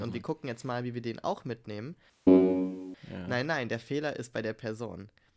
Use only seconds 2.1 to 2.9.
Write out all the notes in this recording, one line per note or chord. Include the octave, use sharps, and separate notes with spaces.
F#2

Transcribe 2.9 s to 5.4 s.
Ja. Nein, nein, der Fehler ist bei der Person.